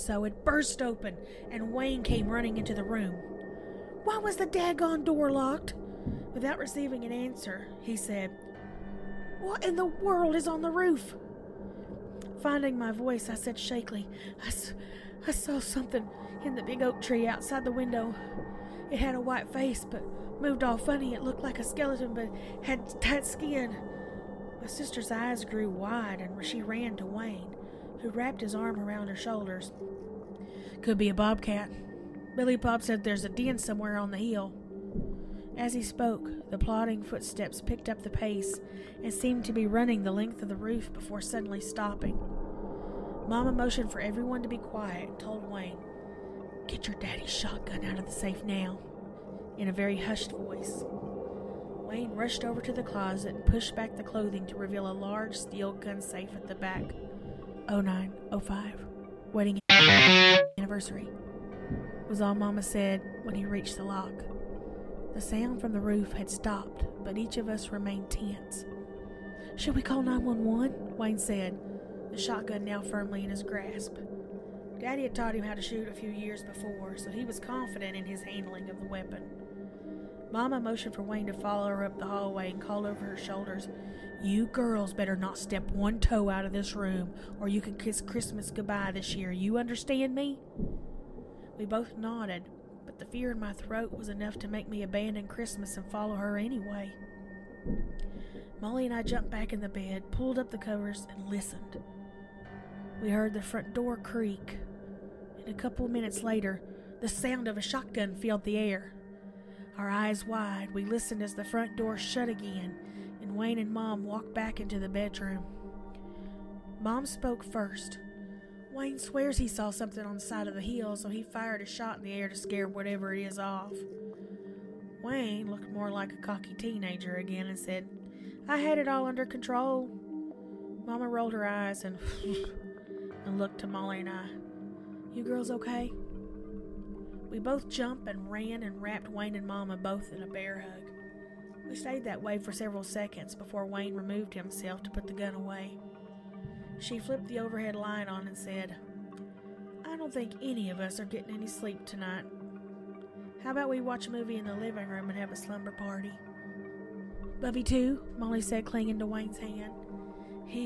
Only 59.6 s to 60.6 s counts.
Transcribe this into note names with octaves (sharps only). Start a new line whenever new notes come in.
G3
D#3
G2
C3
F#3